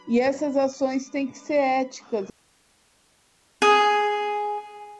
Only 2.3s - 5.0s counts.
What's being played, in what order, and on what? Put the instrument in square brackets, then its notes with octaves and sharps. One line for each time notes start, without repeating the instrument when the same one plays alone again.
[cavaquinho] G#4